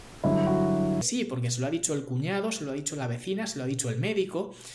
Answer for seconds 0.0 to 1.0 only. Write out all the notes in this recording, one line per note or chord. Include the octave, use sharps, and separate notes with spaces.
G2 D3 F#3 E4
F#4